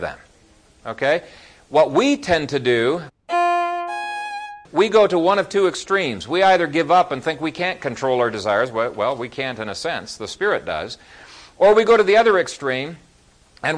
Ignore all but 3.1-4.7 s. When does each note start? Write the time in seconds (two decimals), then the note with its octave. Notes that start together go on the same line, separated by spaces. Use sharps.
3.30 F4
3.89 G#5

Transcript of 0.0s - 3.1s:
them. Okay? What we tend to do,